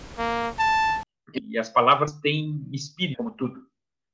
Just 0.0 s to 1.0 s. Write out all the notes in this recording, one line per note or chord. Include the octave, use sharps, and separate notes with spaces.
A#3
A5